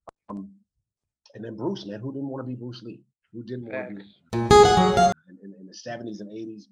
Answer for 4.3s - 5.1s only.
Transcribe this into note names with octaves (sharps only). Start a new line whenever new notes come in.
A#2
G#4
F#5
F#3
F5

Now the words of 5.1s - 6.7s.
in, in, in the seventies and eighties?